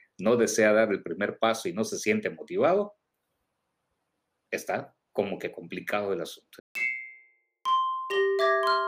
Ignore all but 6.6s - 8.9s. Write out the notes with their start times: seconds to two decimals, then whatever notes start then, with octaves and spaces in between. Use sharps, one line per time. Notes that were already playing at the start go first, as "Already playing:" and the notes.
6.75 C7 C#7 E7
7.65 C6
8.10 G4 A#6 G7
8.39 E5 D6 G#6 A#6
8.63 C6 F6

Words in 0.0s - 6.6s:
no desea dar el primer paso y no se siente motivado, está como que complicado el asunto.